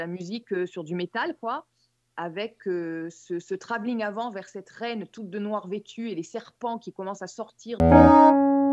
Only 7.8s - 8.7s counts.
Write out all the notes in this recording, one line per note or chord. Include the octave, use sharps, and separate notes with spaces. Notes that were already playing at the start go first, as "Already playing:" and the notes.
Already playing: E2
C#4 D#4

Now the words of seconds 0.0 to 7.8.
la musique, euh, sur du métal, quoi, avec euh, ce, ce travelling avant vers cette reine toute de noir vêtue et les serpents qui commencent à sortir